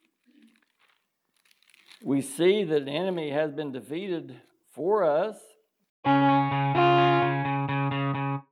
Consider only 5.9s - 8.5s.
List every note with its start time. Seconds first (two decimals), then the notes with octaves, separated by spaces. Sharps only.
6.05 C#3 C#4
6.29 C#4
6.51 C#3
6.75 C#3 F4
6.98 C#4
7.22 C#3
7.45 C#3
7.69 C#3
7.91 C#3
8.15 C#3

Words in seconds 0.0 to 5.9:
we see that an enemy has been defeated for us.